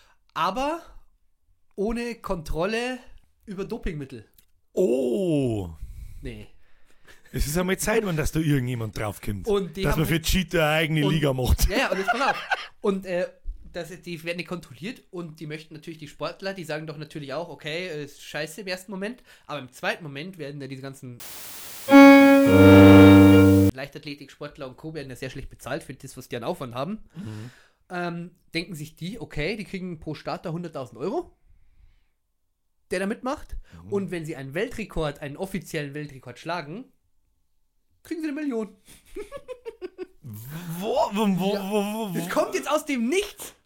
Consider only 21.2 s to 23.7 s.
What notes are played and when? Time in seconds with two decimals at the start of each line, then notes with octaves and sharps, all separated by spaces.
21.90 C#4
22.48 G2 A#4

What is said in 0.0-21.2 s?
Aber ohne Kontrolle über Dopingmittel. Oh! Nee. Es ist einmal Zeit, wenn dass da irgendjemand draufkommt. Dass man für halt- Cheater eine eigene Und- Liga macht. Ja, ja, und jetzt pass auf. Und äh, das, die werden nicht kontrolliert und die möchten natürlich die Sportler, die sagen doch natürlich auch, okay, ist scheiße im ersten Moment, aber im zweiten Moment werden ja diese ganzen